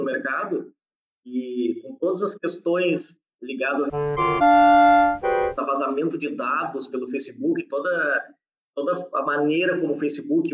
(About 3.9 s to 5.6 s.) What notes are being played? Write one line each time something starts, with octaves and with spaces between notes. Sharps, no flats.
D3
F#2 D3 D#3 F4 C6 D6
D4 F5
G3 F#4 G#4 B4 C5 G5